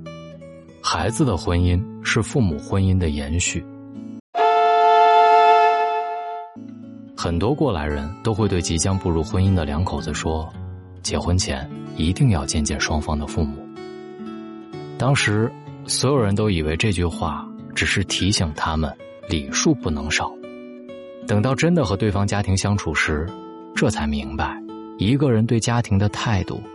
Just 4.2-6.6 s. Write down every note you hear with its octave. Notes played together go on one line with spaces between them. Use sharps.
A4 F5